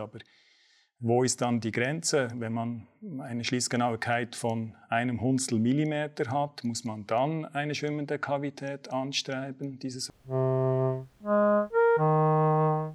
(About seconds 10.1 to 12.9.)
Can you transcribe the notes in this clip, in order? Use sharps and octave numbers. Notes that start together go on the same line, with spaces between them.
C3
G#3
A#4
D#3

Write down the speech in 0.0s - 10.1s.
Aber wo ist dann die Grenze? Wenn man eine Schließgenauigkeit von einem Hundstel Millimeter hat, muss man dann eine schwimmende Kavität anstreiben, dieses